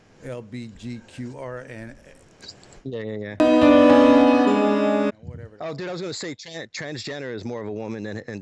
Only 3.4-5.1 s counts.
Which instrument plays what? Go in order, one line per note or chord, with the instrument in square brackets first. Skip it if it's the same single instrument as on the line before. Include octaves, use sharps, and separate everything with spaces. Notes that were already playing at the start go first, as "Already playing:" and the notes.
Already playing: [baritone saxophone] B3 [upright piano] D#4
[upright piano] D4
C#4
[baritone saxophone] G#3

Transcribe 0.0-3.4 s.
LBGQRN. Yeah, yeah, yeah.